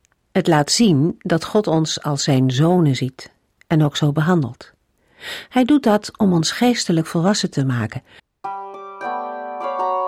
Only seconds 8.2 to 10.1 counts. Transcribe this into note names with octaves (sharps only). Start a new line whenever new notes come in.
G3 G4
D6
A3 B3 D5 G5
C#5 F5 B5 D6
F#4 A#5 B5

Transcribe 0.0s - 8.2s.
Het laat zien dat God ons als zijn zonen ziet en ook zo behandelt. Hij doet dat om ons geestelijk volwassen te maken